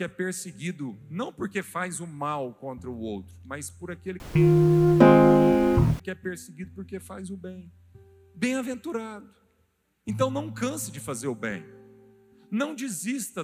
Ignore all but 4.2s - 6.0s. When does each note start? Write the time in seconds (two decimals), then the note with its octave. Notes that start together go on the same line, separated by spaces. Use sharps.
4.35 D#3 F4
5.00 G#3 C4
5.77 D#1 D2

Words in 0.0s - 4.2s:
é perseguido, não porque faz o mal contra o outro, mas por aquele